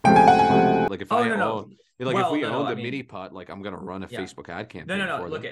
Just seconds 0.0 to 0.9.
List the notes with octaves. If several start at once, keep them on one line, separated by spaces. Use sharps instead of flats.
C#2 C3 F3 A3 G5
G#5
F#5
G#5
C#2 C3 F3 A3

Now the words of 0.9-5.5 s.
Like if Oh, I no, no. own, like Well, if we no, no, owned I mean- mini pot, like I'm going to run a Yeah. Facebook ad campaign. no, no, no. Look them.